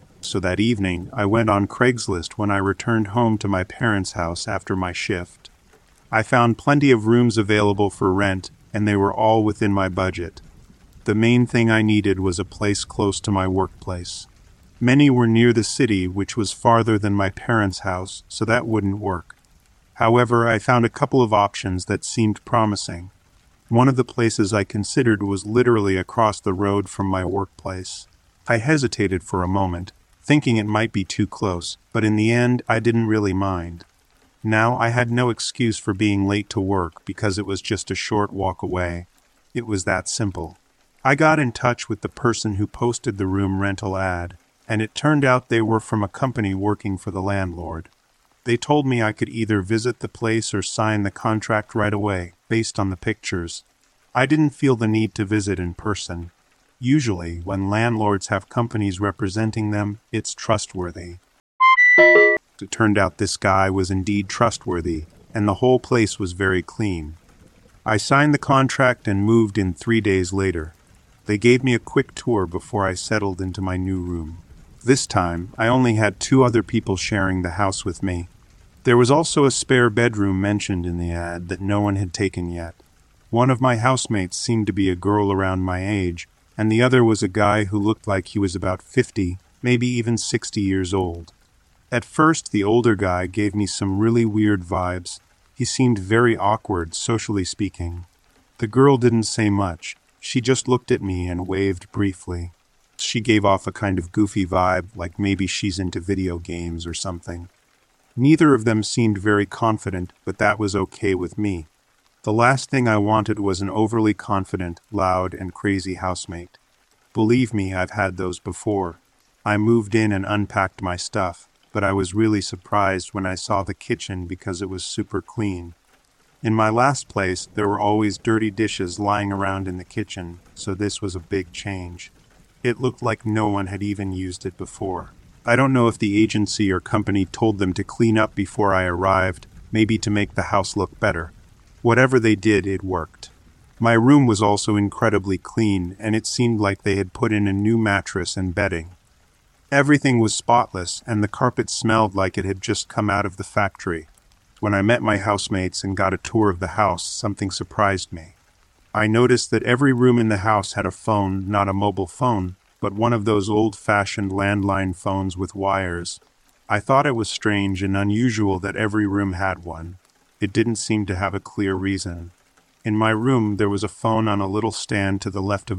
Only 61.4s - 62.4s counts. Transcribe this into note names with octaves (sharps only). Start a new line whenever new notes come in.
C6
B6
F4 D#5
G#4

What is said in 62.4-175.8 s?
It turned out this guy was indeed trustworthy, and the whole place was very clean. I signed the contract and moved in three days later. They gave me a quick tour before I settled into my new room. This time, I only had two other people sharing the house with me, there was also a spare bedroom mentioned in the ad that no one had taken yet. One of my housemates seemed to be a girl around my age, and the other was a guy who looked like he was about 50, maybe even 60 years old. At first, the older guy gave me some really weird vibes. He seemed very awkward, socially speaking. The girl didn't say much. She just looked at me and waved briefly. She gave off a kind of goofy vibe, like maybe she's into video games or something. Neither of them seemed very confident, but that was okay with me. The last thing I wanted was an overly confident, loud, and crazy housemate. Believe me, I've had those before. I moved in and unpacked my stuff, but I was really surprised when I saw the kitchen because it was super clean. In my last place, there were always dirty dishes lying around in the kitchen, so this was a big change. It looked like no one had even used it before. I don't know if the agency or company told them to clean up before I arrived, maybe to make the house look better. Whatever they did, it worked. My room was also incredibly clean, and it seemed like they had put in a new mattress and bedding. Everything was spotless, and the carpet smelled like it had just come out of the factory. When I met my housemates and got a tour of the house, something surprised me. I noticed that every room in the house had a phone, not a mobile phone, but one of those old fashioned landline phones with wires. I thought it was strange and unusual that every room had one. It didn't seem to have a clear reason. In my room, there was a phone on a little stand to the left of